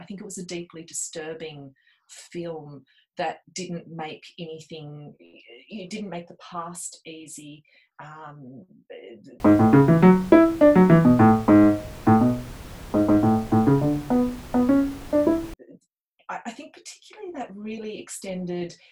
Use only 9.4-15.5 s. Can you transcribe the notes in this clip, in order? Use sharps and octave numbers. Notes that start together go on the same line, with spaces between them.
G#2
A2
C#3
E3
F#3
E4
D4
F#3
E3
B2
A2
G#2
A2
B2
G#2
G#2
A2
A2
C#3
D3
B3
B3
C#4
D4
E4